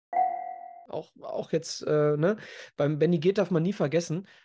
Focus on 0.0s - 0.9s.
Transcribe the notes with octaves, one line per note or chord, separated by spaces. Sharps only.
F5 F#5